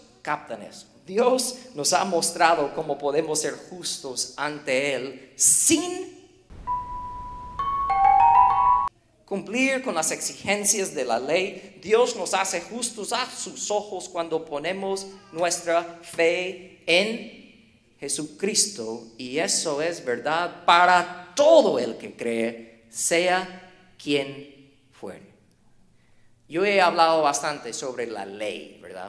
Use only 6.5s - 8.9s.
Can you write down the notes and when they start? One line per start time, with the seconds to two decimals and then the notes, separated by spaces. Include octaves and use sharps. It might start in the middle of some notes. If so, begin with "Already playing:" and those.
6.67 B5
7.59 C#6
7.90 G5
8.04 G#5
8.20 A#5
8.35 B5
8.50 C#6
8.66 B5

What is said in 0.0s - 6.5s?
capta eso. Dios nos ha mostrado cómo podemos ser justos ante Él sin